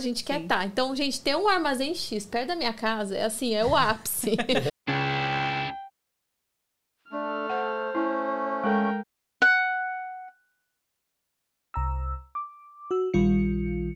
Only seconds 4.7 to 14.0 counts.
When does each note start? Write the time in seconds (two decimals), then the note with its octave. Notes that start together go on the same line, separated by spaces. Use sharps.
4.88 C#2 C#3 D4 E4 G5
7.12 A3 D4 A4 F6
7.50 C5 F#5
7.95 A3 C#4 E4
8.64 G#3 A4 A#4 G5
9.42 F#5
11.74 C2 A#5 E6
12.35 D6
12.91 F#4 E6
13.14 A#1 D#3 G3 F4 C#7